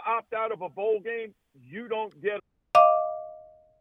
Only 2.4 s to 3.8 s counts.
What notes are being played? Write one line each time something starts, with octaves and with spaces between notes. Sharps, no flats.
D#5 F5 D6